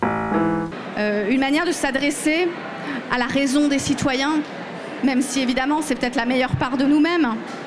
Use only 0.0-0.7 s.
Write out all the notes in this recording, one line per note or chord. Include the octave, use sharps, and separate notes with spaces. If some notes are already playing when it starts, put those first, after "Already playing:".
A1
G#2 E3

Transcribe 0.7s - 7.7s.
euh, une manière de s'adresser à la raison des citoyens, même si évidemment c'est peut-être la meilleure part de nous-mêmes,